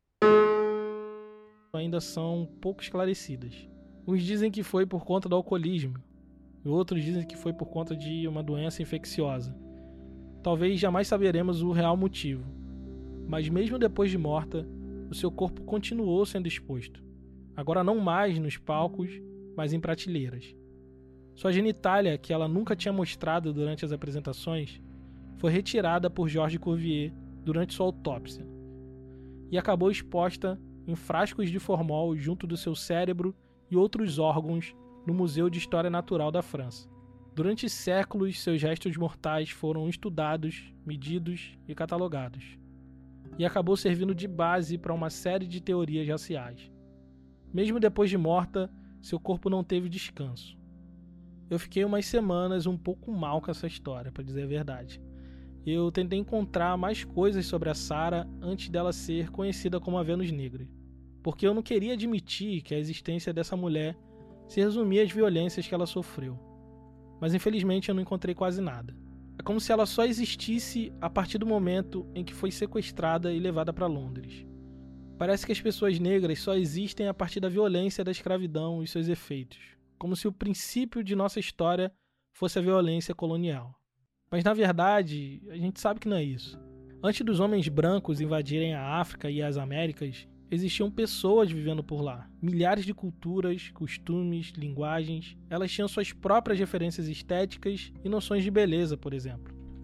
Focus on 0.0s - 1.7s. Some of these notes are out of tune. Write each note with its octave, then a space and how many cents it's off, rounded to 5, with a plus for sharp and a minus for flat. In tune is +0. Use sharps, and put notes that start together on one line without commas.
G#3 +40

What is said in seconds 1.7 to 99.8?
ainda são pouco esclarecidas. Uns dizem que foi por conta do alcoolismo, e outros dizem que foi por conta de uma doença infecciosa. Talvez jamais saberemos o real motivo, mas mesmo depois de morta, o seu corpo continuou sendo exposto, agora não mais nos palcos, mas em prateleiras. Sua genitália, que ela nunca tinha mostrado durante as apresentações, foi retirada por Georges Cuvier durante sua autópsia e acabou exposta em frascos de formol junto do seu cérebro e outros órgãos no Museu de História Natural da França. Durante séculos, seus restos mortais foram estudados, medidos e catalogados, e acabou servindo de base para uma série de teorias raciais. Mesmo depois de morta, seu corpo não teve descanso. Eu fiquei umas semanas um pouco mal com essa história, para dizer a verdade. Eu tentei encontrar mais coisas sobre a Sara antes dela ser conhecida como a Vênus Negra, porque eu não queria admitir que a existência dessa mulher se resumia às violências que ela sofreu. Mas infelizmente eu não encontrei quase nada. É como se ela só existisse a partir do momento em que foi sequestrada e levada para Londres. Parece que as pessoas negras só existem a partir da violência da escravidão e seus efeitos, como se o princípio de nossa história fosse a violência colonial. Mas na verdade, a gente sabe que não é isso. Antes dos homens brancos invadirem a África e as Américas, existiam pessoas vivendo por lá. Milhares de culturas, costumes, linguagens. Elas tinham suas próprias referências estéticas e noções de beleza, por exemplo.